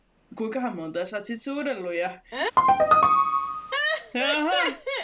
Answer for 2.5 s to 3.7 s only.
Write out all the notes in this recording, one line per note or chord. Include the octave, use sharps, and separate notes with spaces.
C6
G5
D#5
D#6
C#6